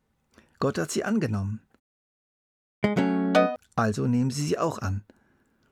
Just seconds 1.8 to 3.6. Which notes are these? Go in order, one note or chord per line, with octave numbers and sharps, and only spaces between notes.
G#3
F#3 A3 C#4
B3 D#5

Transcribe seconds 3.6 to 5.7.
also nehmen Sie sie auch an.